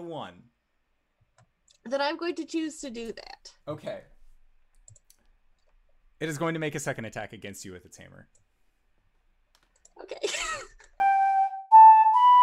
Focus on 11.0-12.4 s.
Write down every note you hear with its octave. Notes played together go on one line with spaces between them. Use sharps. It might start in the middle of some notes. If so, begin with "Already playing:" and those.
Already playing: G5
A5
B5